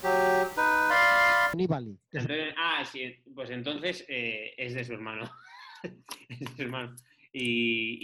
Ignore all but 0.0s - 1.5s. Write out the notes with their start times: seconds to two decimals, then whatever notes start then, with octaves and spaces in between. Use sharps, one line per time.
0.04 F#3 G4
0.57 D#4 B4
0.90 D5 F5 B5 C6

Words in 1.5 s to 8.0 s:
Nibali. ah, sí, pues entonces eh, es de su hermano. es de su hermano. Y,